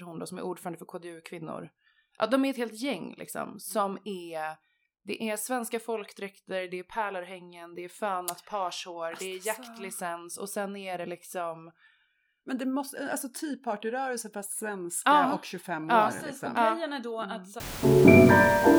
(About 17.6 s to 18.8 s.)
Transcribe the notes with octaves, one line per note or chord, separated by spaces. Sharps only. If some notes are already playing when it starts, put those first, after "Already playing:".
C#3 A3 F#4
F#1 G2 B2 B3 E5 D7
D5 A#5 B5 G6 A6
D4 E4 A#4 F5 A5